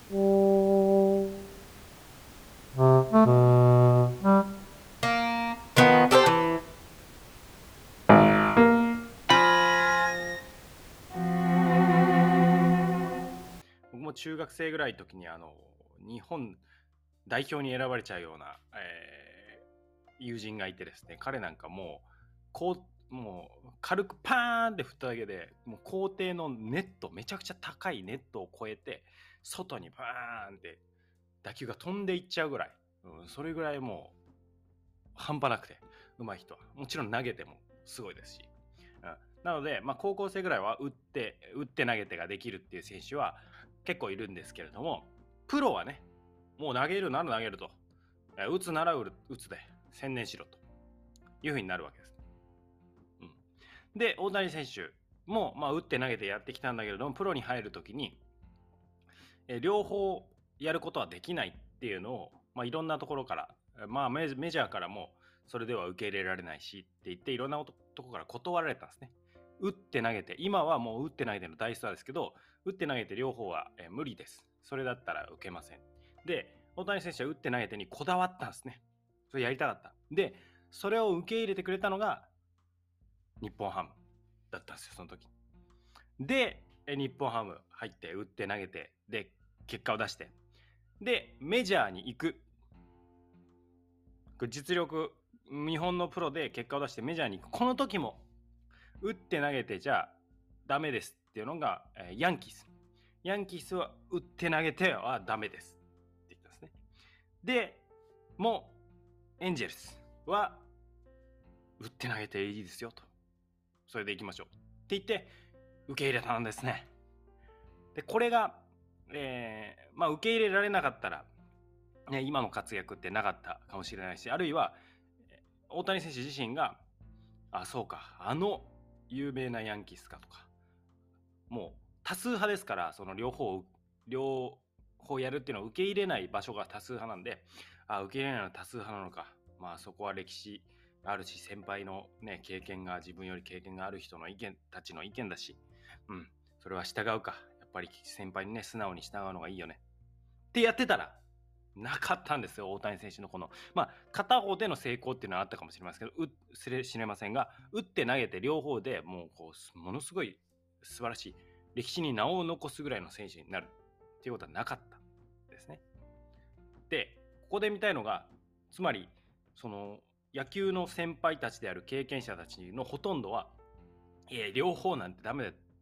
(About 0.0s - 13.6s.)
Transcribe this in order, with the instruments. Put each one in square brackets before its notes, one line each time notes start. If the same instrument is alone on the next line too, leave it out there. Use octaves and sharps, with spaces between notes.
[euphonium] G3
[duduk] C3
A3
B2
G3
[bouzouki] A#3
D#3 F3 B3
G4 A4 A#4 C5
E3
[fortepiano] G#1
A#3
[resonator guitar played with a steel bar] F3 [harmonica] F4 G#5 [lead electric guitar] B5 [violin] A#6
[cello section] F3 C4 F#4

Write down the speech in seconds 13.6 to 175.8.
僕も中学生ぐらいの時にあの日本代表に選ばれちゃうような、えー、友人がいてですね、彼なんかもう、こうもう軽くパーンって振っただけで、もう校庭のネット、めちゃくちゃ高いネットを越えて、外にバーンって打球が飛んでいっちゃうぐらい、うん、それぐらいもう半端なくて、上手い人は。もちろん投げてもすごいですし。うん、なので、まあ、高校生ぐらいは打って、打って投げてができるっていう選手は結構いるんですけれども、プロはね、もう投げるなら投げると。打つなら打つで専念しろというふうになるわけです。うん、で、大谷選手も、まあ、打って投げてやってきたんだけれども、プロに入るときに、両方やることはできないっていうのを、まあ、いろんなところからまあメジャーからもそれでは受け入れられないしって言っていろんなとこから断られたんですね。打って投げて、今はもう打って投げての大スターですけど、打って投げて両方は、無理です。それだったら受けません。で、大谷選手は打って投げてにこだわったんですね。それやりたかった。で、それを受け入れてくれたのが日本ハムだったんですよ、その時。で、日本ハム入って打って投げて、で、結果を出して、で、メジャーに行く実力、日本のプロで結果を出してメジャーに行く。この時も、打って投げてじゃあダメですっていうのが、えー、ヤンキース。ヤンキースは打って投げてはダメですって言ったんですね。で、もうエンジェルスは打って投げていいですよと。それでいきましょう。って言って受け入れたんですね。で、これが、えー、まあ受け入れられなかったら、ね、今の活躍ってなかったかもしれないし、あるいは、大谷選手自身が、あ、そうか、あの有名なヤンキースかとか、もう多数派ですから、その両方、両方やるっていうのを受け入れない場所が多数派なんで、あ、受け入れないのは多数派なのか。まあそこは歴史あるし、先輩のね、経験が、自分より経験がある人の意見たちの意見だし、うん、それは従うか。やっぱり先輩にね、素直に従うのがいいよね。ってやってたら、なかったんですよ、大谷選手のこの。まあ、片方での成功っていうのはあったかもしれませんけど、うすれ知れませんが、打って投げて両方でもうこう、ものすごい素晴らしい、歴史に名を残すぐらいの選手になるっていうことはなかったですね。で、ここで見たいのが、つまり、その野球の先輩たちである経験者たちのほとんどは、いや、両方なんてダメだ